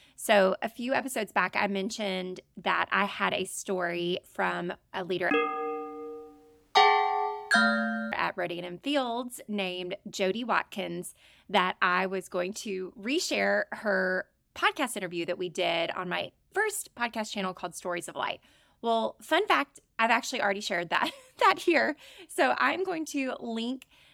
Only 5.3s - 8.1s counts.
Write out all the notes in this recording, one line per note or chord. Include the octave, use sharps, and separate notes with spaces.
D4 A#4
G#4 F#5 G5 A5 D6
A3 F5 F6 G6 G#6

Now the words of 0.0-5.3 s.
So, a few episodes back, I mentioned that I had a story from a leader